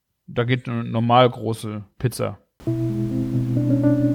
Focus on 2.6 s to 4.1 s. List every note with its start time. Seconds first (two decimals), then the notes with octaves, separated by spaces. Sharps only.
2.67 B2 E4
2.90 G#3
3.11 C4
3.34 B2
3.56 B2 D4
3.70 C#4
3.79 B2 D4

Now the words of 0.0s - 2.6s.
Da geht eine normal große Pizza